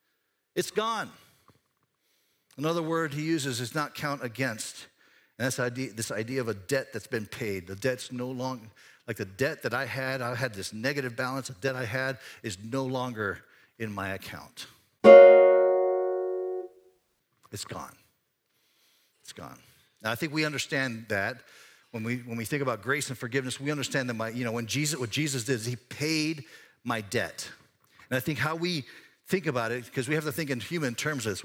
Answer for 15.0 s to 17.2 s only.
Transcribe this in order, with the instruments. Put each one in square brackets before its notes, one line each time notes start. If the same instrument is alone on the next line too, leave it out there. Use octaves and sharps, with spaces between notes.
[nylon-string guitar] F#4 A#4 C#5 D#5 F5 F#5